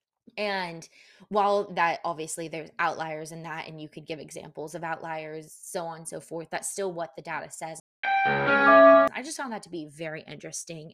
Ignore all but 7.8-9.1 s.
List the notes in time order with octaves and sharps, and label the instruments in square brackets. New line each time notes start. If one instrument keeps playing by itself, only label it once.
[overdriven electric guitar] G5
C#2
[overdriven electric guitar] C#4 [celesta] F6
[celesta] E5 D6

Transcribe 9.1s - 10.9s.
And I just found that to be very interesting.